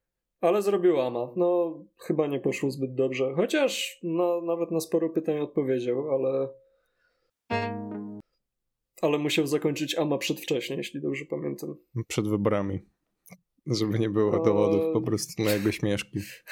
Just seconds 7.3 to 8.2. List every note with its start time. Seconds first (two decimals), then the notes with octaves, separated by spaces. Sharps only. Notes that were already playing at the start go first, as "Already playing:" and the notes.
7.50 G#2 G#3 A#3 D#4
7.91 G#3 D#4